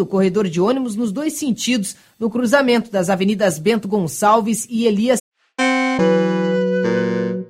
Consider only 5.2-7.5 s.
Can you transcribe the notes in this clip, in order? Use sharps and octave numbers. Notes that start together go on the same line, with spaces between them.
C4 F#5
E3 F#3 B4
A#2